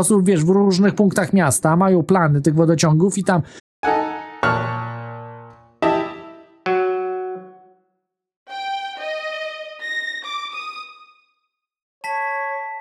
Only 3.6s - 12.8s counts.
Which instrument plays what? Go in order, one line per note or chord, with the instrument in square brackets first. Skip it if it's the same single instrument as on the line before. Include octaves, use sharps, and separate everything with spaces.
[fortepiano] D#4 A4 F#5 G#5
A#2 C#5 A5 C#6 F6 F#6
E4 G4 D#5 E5 A5
[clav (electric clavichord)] F#3
[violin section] G5
D#5
A#6
D6
D#6
[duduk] C#5 [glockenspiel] A5 B6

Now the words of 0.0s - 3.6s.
osób, wiesz, w różnych punktach miasta mają plany tych wodociągów i tam,